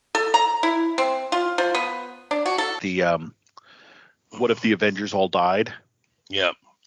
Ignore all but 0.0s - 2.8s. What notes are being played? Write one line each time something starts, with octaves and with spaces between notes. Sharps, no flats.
A4
A#5
E4
C4
F4
F3
B3
D4
F#4
A4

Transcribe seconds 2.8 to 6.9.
The um, what if the Avengers all died? Yeah.